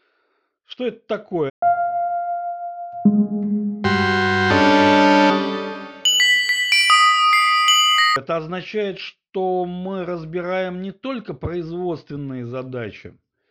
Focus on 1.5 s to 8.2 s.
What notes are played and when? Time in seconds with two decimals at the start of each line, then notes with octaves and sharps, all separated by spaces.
1.62 F5
3.05 G#3
3.84 G2 F#4 G4 C6
4.50 G3 C#4 D4 A4 D#5
6.05 F#7
6.20 B6
6.49 B6
6.72 D7
6.90 D#6
7.33 C7
7.68 F#7
7.98 A#6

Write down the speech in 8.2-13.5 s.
Это означает, что мы разбираем не только производственные задачи,